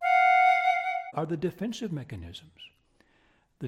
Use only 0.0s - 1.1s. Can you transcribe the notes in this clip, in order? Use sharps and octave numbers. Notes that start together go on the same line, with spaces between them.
F5 F#5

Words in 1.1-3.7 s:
are the defensive mechanisms. The